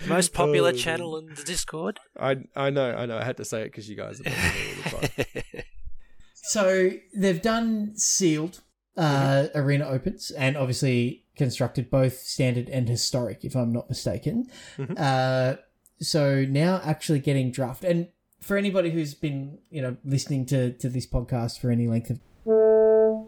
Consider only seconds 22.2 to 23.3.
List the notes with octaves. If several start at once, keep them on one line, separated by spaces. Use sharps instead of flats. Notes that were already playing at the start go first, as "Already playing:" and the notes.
A3